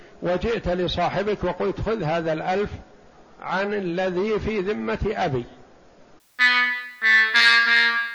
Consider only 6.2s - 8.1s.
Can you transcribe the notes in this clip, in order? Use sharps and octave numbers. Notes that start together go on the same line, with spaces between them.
B3
A3
A#3
A#3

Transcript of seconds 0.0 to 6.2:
وجئت لصاحبك وقلت خذ هذا الألف عن الذي في ذمة أبي.